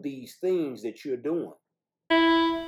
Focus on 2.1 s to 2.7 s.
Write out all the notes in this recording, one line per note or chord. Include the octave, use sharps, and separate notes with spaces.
E4